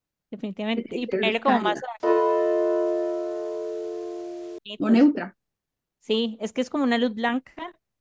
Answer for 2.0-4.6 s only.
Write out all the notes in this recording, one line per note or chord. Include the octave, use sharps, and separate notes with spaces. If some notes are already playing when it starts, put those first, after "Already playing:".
F4 A4 B4 D#5